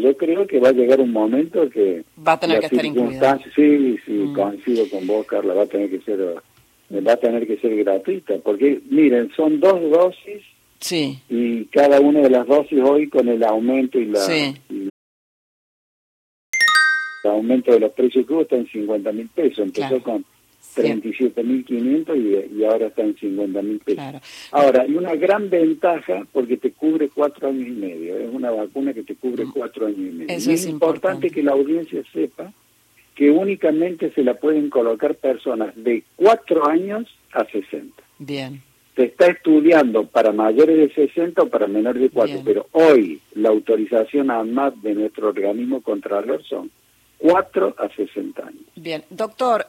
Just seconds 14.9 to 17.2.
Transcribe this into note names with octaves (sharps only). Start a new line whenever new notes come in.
C7
A#6
D#6
G6